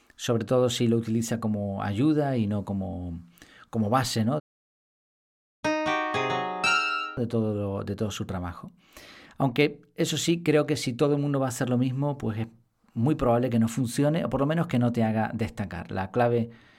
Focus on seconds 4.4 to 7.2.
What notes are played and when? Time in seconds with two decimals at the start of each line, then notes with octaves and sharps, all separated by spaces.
5.64 D#4
5.86 F#4 G4
6.14 C3 G#4
6.30 F#3
6.64 G5 A#5 E6 F6